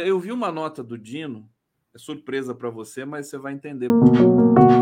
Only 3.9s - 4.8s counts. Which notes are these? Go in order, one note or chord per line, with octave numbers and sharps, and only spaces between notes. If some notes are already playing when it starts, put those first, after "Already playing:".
Already playing: A#3
B2
F#3
A#3
B2 F#4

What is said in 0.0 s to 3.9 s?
eu vi uma nota do Dino. É surpresa para você, mas você vai entender